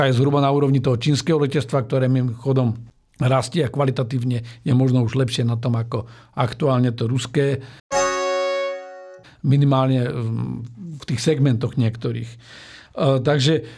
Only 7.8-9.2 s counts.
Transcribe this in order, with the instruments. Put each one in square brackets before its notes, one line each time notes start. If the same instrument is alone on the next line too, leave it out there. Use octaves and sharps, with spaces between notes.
[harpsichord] C#4 F#4 D#6 [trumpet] C#5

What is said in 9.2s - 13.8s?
minimálne v tých segmentoch niektorých. E, takže